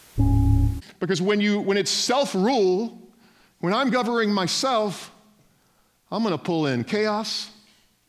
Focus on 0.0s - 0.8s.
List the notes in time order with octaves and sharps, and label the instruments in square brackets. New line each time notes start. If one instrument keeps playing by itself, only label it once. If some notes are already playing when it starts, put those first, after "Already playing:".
[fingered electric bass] D1 G#2 C#4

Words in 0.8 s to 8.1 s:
because when, you, when it's self rule, when I'm governing myself, I'm going to pull in chaos.